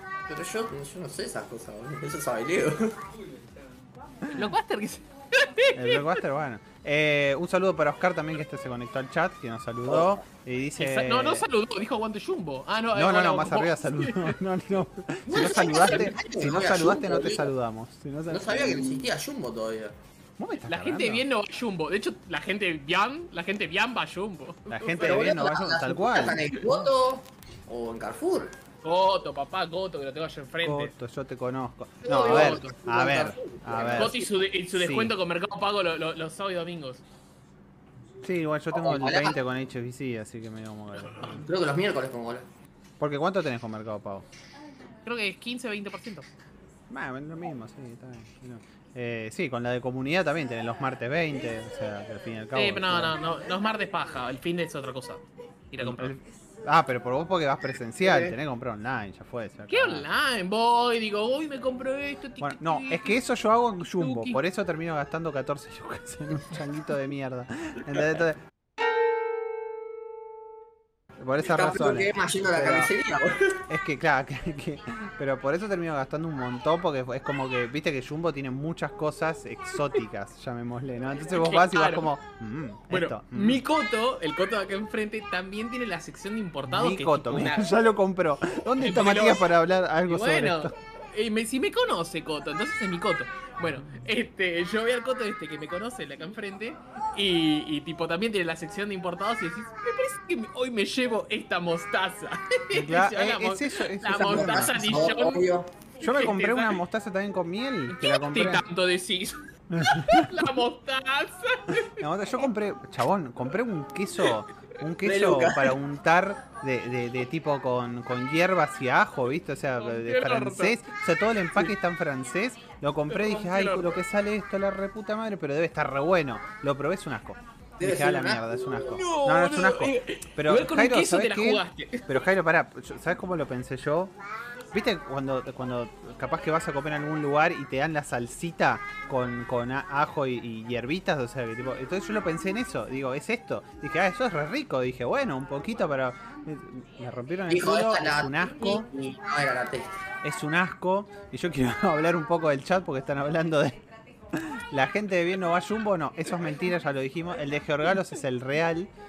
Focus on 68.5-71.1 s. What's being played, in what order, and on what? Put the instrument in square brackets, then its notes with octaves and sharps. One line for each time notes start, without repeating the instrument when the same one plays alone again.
[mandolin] A4 A#4 G5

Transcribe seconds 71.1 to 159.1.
por esa razón. es que, claro, que, que- pero por eso termino gastando un montón, porque es como que, viste que Jumbo tiene muchas cosas exóticas, llamémosle, ¿no? Entonces vos vas y vas como, mm, Bueno, esto, mm. mi coto, el coto de acá enfrente, también tiene la sección de importados. Mi que coto, mira, una- ya lo compró. ¿Dónde está Para hablar algo Y sobre bueno, esto? eh, me- si me conoce Coto, entonces es mi Coto. Bueno, este, yo veo al Coto este que me conoce, el de acá enfrente, y, y tipo también tiene la sección de importados y decís, me parece que me- hoy me llevo esta mostaza. La eh, es eso, es la mostaza. Dijon. Obvio. Yo me compré te una mostaza también con miel, que ¿Qué la compré. tanto decís? la mostaza. La mostaza- yo compré, chabón, compré un queso, un queso para untar de, de, de tipo con, con hierbas y ajo, ¿viste? O sea, de, francés. O sea, todo el empaque está en francés. Lo compré y dije, ay, lo que sale esto, la reputa madre, pero debe estar re bueno. Lo probé, es un asco. Debe dije, a la mierda, es un asco. No, No, no, es un asco. eh, Pero Jairo, queso ¿sabés te la qué? Pero Jairo, pará, ¿sabes cómo lo pensé yo? ¿Viste cuando, cuando capaz que vas a comer en algún lugar y te dan la salsita con, con ajo y, y hierbitas? O sea, que tipo, entonces yo lo pensé en eso. Digo, ¿es esto? Dije, ah, eso es re rico. Dije, bueno, un poquito para... Me rompieron el Dijo, culo, esta la es un asco. y no era la testa. Es un asco. Y yo quiero hablar un poco del chat porque están hablando de... La gente de bien no va a Jumbo, no, eso es mentira, ya lo dijimos. El de Georgalos es el real.